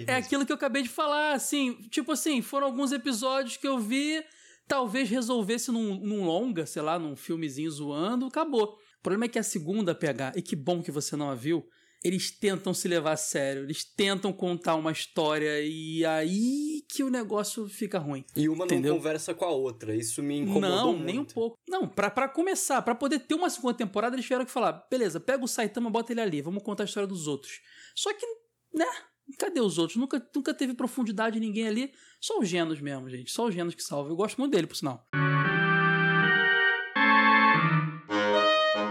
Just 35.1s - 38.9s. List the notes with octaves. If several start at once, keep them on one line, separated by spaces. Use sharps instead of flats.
D3 C#4 F#4
E3 G3 D4 G4
G4 A#4 F#5
A3 C#4 C5 G#5 A5 C#6
D#3 E3 D4
G#2
D#5
G#2